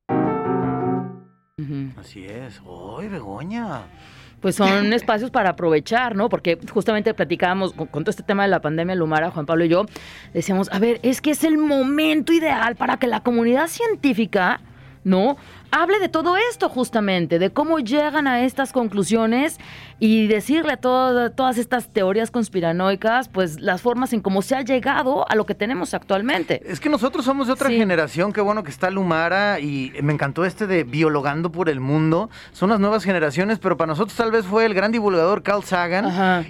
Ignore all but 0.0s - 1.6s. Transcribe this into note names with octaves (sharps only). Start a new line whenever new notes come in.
C3 D#3 F#3 A#3 G4
C2 A4
C3 F#3
C2
F#3
C3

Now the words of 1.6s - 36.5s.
Así es. ¡Uy, Begoña! pues son espacios para aprovechar, ¿no? Porque justamente platicábamos con, todo este tema de la pandemia, Lumara, Juan Pablo y yo, decíamos, a ver, es que es el momento ideal para que la comunidad científica, ¿no? Hable de todo esto justamente, de cómo llegan a estas conclusiones y decirle a todas estas teorías conspiranoicas, pues las formas en cómo se ha llegado a lo que tenemos actualmente. Es que nosotros somos de otra generación, qué bueno que está Lumara y me encantó este de biologando por el mundo. Son las nuevas generaciones, pero para nosotros tal vez fue el gran divulgador Carl Sagan